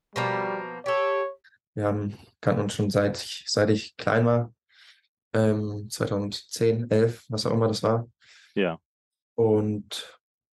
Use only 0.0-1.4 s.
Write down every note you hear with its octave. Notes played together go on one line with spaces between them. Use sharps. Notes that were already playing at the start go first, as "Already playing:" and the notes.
B2 F3 G3 A#3
G4 A4 C#5